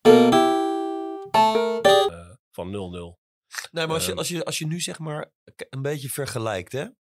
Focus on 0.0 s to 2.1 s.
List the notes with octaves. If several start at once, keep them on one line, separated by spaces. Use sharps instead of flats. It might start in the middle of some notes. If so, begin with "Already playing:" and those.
B2 A#3 A4 A#4
E4 G4
A3 A5
A#4
G4 G#4 D5